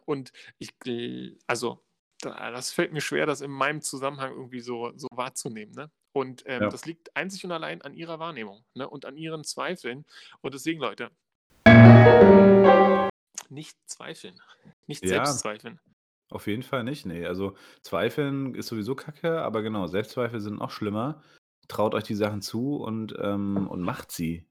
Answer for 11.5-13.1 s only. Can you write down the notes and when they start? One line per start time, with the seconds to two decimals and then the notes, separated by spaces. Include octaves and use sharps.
11.66 A#2 E5 G#6 C#7
11.85 F#4 D#5
12.06 A#4
12.21 G3
12.64 G4 C5 C#5